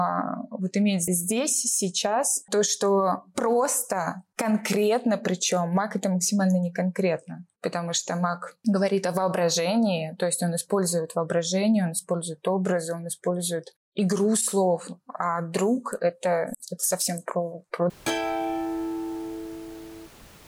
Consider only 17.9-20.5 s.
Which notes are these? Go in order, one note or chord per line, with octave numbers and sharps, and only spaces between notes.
E4 A4 G5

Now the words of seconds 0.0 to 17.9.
вот иметь здесь, сейчас, то, что просто, конкретно причем. Маг это максимально не конкретно, потому что маг говорит о воображении, то есть он использует воображение, он использует образы, он использует игру слов, а друг это, это совсем про, про